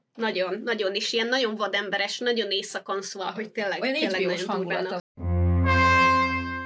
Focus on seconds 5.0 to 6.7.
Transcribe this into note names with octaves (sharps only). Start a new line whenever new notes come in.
F2
C5